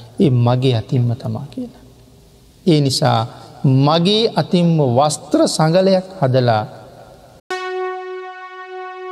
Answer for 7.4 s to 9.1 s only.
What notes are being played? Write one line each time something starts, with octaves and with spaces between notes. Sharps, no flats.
F#4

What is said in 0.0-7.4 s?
ඒ මගේ අතින්ම තමා කියලා. ඒ නිසා මගේ අතින්ම වස්ත්‍ර සඟලයක් හදලා